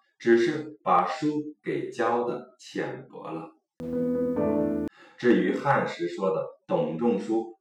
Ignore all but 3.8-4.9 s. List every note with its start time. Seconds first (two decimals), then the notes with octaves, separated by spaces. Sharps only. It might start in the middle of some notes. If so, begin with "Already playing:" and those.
Already playing: E2 E3 B3
3.93 B3
4.15 B3
4.36 E2 E3 A3 D4